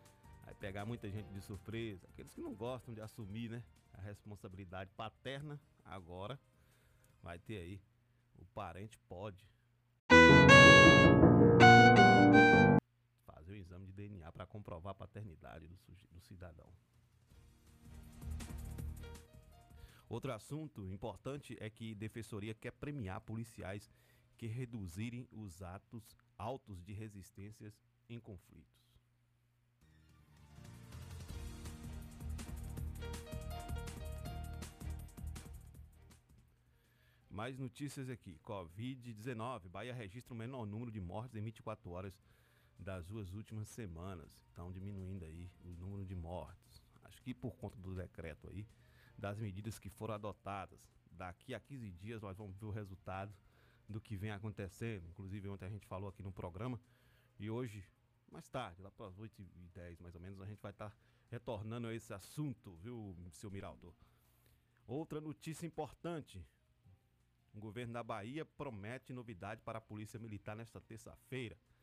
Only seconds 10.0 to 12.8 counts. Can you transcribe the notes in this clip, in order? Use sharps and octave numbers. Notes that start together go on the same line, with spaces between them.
E2 B4
F#1
B2 C#5
F#1
A#1
A#1
A#1
A#3
A#2 F#5
B3
G3 F#5
D4
A#3 G5
G1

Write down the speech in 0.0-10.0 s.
vai pegar muita gente de surpresa, aqueles que não gostam de assumir, né, a responsabilidade paterna, agora vai ter aí o parente pode